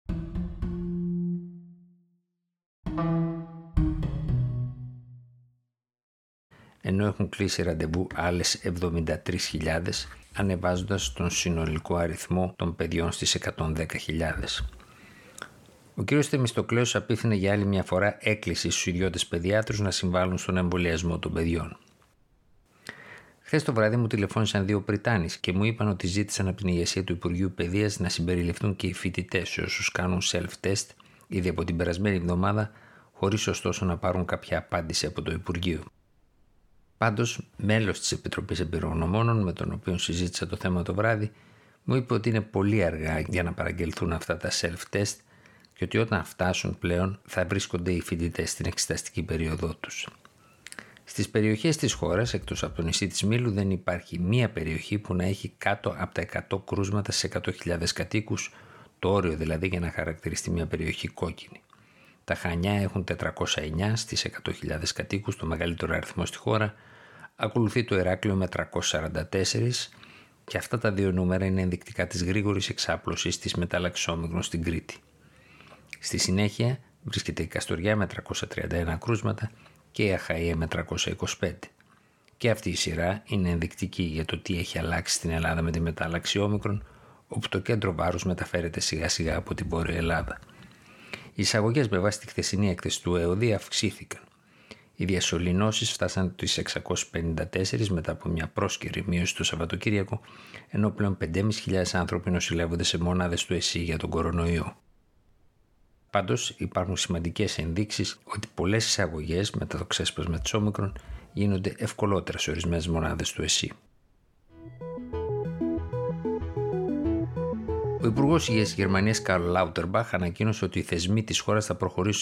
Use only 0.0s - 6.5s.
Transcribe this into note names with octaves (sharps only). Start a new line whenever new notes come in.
E3
F3
F3
D#3
E3
D#3
C#3
B2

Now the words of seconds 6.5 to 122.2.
ενώ έχουν κλείσει ραντεβού άλλες 73.000 ανεβάζοντας τον συνολικό αριθμό των παιδιών στις 110.000. Ο κ. Θεμιστοκλέος απίθυνε για άλλη μια φορά έκκληση στους ιδιώτες παιδιάτρους να συμβάλλουν στον εμβολιασμό των παιδιών. Χθες το βράδυ μου τηλεφώνησαν δύο Πριτάνη και μου είπαν ότι ζήτησαν από την ηγεσία του Υπουργείου Παιδείας να συμπεριληφθούν και οι φοιτητές σε όσους κάνουν self-test ήδη από την περασμένη εβδομάδα, χωρίς ωστόσο να πάρουν κάποια απάντηση από το Υπουργείο. Πάντως, μέλος της Επιτροπής Εμπειρογνωμόνων, με τον οποίο συζήτησα το θέμα το βράδυ, μου είπε ότι είναι πολύ αργά για να παραγγελθούν αυτά τα self-test και ότι όταν φτάσουν πλέον θα βρίσκονται οι φοιτητές στην εξεταστική περίοδό τους. Στις περιοχές της χώρας, εκτός από το νησί της Μήλου, δεν υπάρχει μία περιοχή που να έχει κάτω από τα 100 κρούσματα σε 100.000 κατοίκους, το όριο δηλαδή για να χαρακτηριστεί μια περιοχή κόκκινη. Τα Χανιά έχουν 409 στις 100.000 κατοίκους, το μεγαλύτερο αριθμό στη χώρα. Ακολουθεί το Εράκλειο με 344 και αυτά τα δύο νούμερα είναι ενδεικτικά της γρήγορης εξάπλωσης της μεταλλαξόμικρων στην Κρήτη. Στη συνέχεια βρίσκεται η Καστοριά με 331 κρούσματα και η Αχαΐα με 325. Και αυτή η σειρά είναι ενδεικτική για το τι έχει αλλάξει στην Ελλάδα με τη μετάλλαξη όμικρον, όπου το κέντρο βάρους μεταφέρεται σιγά σιγά από την Βόρεια Ελλάδα. Οι εισαγωγές με βάση τη χθεσινή έκθεση του ΕΟΔΗ αυξήθηκαν. Οι διασωληνώσεις φτάσαν τις 654 μετά από μια πρόσκαιρη μείωση το Σαββατοκύριακο, ενώ πλέον 5.500 άνθρωποι νοσηλεύονται σε μονάδες του ΕΣΥ για τον κορονοϊό. Πάντως, υπάρχουν σημαντικές ενδείξεις ότι πολλές εισαγωγές μετά το ξέσπασμα της όμικρον γίνονται ευκολότερα σε ορισμένες μονάδες του ΕΣΥ. Ο Υπουργός Υγείας της Γερμανίας Καρλ Λάουτερμπαχ ανακοίνωσε ότι οι θεσμοί της χώρας θα προχωρήσουν